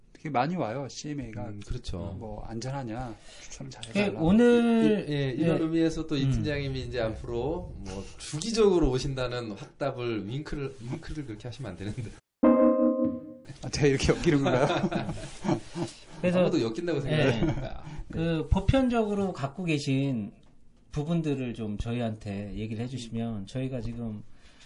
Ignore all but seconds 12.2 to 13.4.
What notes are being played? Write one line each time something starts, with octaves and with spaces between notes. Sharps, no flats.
B3 C#4 D#4 C5 D#5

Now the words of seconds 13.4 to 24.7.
아, 제가 이렇게 엮이는 건가요? 그래서 아무도 엮인다고 생각합니다. 그 보편적으로 갖고 계신 부분들을 좀 저희한테 얘기를 해주시면 저희가 지금